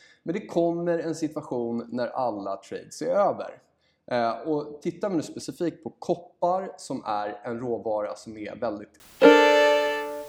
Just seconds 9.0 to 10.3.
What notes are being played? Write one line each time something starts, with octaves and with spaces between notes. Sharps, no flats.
D4 A4 A#4 C5 D5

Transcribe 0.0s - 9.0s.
Men det kommer en situation när alla trades är över. Eh, och tittar vi nu specifikt på koppar som är en råvara som är väldigt